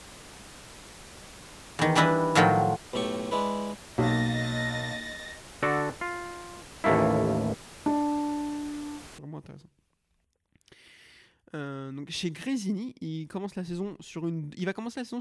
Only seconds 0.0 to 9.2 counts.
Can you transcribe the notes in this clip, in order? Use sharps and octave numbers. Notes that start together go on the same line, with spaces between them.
E2 D#3
E3 G3 D4 E4 B4 D#5
A2 D#3 F3 F#3 F4 G5
B1 A2 A3 G4 C#6
G#3 D4 E4 B4
B1 A#3 D#5 A6 A#6
D3 F#4 A4 D5
F4
A1 D#2 A3 A#3 E4
D4